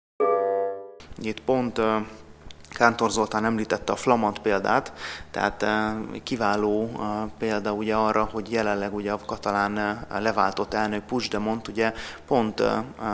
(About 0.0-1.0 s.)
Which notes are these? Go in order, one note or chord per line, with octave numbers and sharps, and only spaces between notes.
G2 G#4